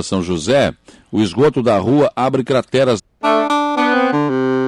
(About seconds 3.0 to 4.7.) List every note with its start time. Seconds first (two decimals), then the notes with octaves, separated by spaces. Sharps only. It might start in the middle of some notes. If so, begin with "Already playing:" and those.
3.23 A3 D4
3.50 D4
3.76 B3 D4
3.95 C4
4.13 D3
4.30 C3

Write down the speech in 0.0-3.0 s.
São José, o esgoto da rua abre crateras